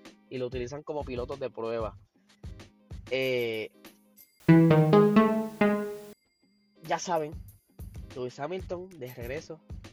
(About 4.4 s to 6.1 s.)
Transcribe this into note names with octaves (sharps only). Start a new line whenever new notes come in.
E3
D#3
G#3
A3
G#3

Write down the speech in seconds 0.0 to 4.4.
y lo utilizan como pilotos de prueba. Eh,